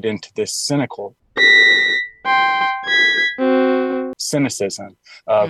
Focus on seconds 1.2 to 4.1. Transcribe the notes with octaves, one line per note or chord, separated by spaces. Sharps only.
A#6 B6
G5 C6
G#6 B6
C4 F#4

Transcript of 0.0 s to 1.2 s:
into this cynical